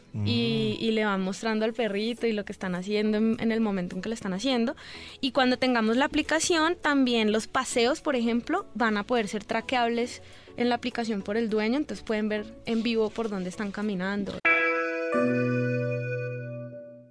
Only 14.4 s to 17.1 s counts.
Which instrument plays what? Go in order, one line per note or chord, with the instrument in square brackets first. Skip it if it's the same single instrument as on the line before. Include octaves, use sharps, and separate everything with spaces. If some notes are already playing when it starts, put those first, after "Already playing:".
[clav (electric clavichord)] E4 [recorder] B4
[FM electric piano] B2 D5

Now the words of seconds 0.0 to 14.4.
Mm. y, y le van mostrando al perrito y lo que están haciendo en, en el momento en que lo están haciendo. Y cuando tengamos la aplicación, también los paseos, por ejemplo, van a poder ser traqueables en la aplicación por el dueño, entonces pueden ver en vivo por dónde están caminando.